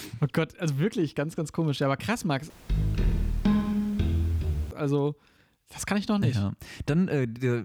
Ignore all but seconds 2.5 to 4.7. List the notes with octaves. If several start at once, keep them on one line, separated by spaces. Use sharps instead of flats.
G#1
D#1
G#3
E2
D2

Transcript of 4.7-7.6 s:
Also, das kann ich noch nicht. Ja, Ja. Dann äh,